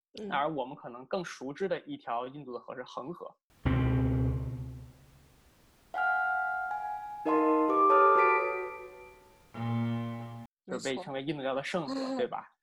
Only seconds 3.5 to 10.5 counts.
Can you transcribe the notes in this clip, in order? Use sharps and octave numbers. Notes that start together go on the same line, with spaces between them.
C#2 B2 C4
F5 F#5 G#5 F6
G#5
D#4 A#4 D#5 F5 A5 C6
G4 B4 D6
A4 C#5 A5 D6 D#6 F6
F#4 B4 A5 B6 D7
A#2